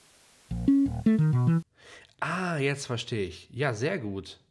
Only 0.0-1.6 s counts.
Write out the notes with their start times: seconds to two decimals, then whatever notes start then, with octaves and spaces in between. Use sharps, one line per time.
0.51 A#1
0.68 C#4
0.86 D#1
1.06 A3
1.18 D#3
1.33 B2
1.47 E3